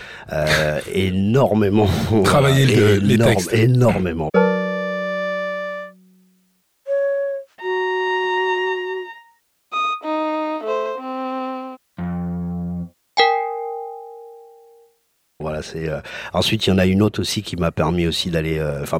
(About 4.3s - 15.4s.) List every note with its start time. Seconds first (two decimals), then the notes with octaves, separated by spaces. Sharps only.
4.34 F#3 A#4 B4 D5 A5
6.87 C#5
7.62 F#4 A#5
9.72 D#6
10.04 D#4
10.64 A3 C5
10.98 C4
11.98 F2
13.17 A#4 G5 G#5